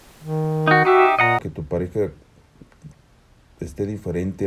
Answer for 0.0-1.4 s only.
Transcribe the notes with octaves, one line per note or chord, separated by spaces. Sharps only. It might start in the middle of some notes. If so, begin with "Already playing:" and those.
D#3
D#4 F#4
D#4 F#4 G4 E5
A#2 D#5 F#5 A#5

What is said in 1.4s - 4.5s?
que tu pareja esté diferente,